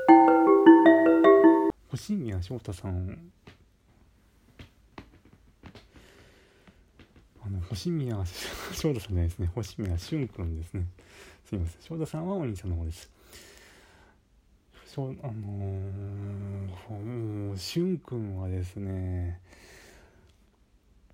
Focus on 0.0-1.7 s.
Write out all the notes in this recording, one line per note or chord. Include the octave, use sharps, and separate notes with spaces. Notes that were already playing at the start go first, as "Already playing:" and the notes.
Already playing: C5
E4 G5
B4
G4
E4
E4 E5
B4
G4 E5
E4